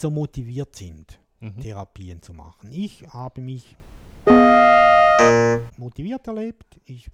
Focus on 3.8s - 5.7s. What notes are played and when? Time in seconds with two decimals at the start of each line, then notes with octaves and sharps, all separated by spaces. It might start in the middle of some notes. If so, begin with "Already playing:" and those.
4.27 B3 G#4 D#5 F5
5.19 A#2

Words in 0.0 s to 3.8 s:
so motiviert sind, Mhm. Therapien zu machen. Ich habe mich